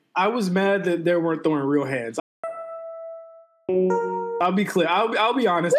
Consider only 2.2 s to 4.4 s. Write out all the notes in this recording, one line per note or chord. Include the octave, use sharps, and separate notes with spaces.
E5
F#3
A#4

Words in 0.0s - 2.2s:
I was mad that they weren't throwing real hands.